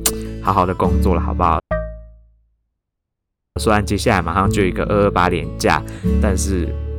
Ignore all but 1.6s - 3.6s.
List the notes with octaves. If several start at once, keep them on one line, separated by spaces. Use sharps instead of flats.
A1 D#5 D6 G6 A#6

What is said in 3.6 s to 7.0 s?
虽然接下来马上就一个二二八连假，但是